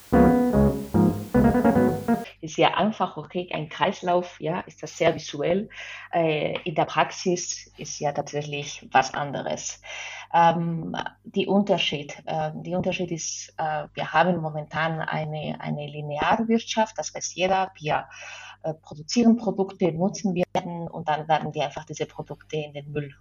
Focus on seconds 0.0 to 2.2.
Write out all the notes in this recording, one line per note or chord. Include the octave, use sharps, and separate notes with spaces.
C#2 C#3 F3 A#3 B3
C#2 C#3 G#3
G#2 F3 A#3
C#2 B2 G#3 B3
A#3
B3
A#3 C#4
G#2 D#3 F#3 B3
A#3